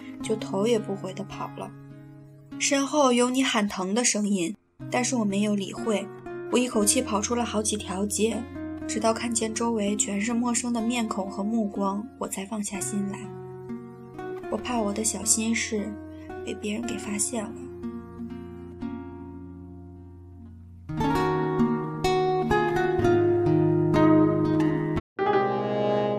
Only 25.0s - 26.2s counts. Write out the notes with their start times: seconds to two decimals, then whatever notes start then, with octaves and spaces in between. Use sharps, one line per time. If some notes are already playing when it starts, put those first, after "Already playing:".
25.19 C2 A#2 G#3 G4
25.26 G#4
25.33 G4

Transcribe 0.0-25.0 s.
就头也不回地跑了。身后有你喊疼的声音，但是我没有理会。我一口气跑出了好几条街，直到看见周围全是陌生的面孔和目光，我才放下心来。我怕我的小心事被别人给发现了。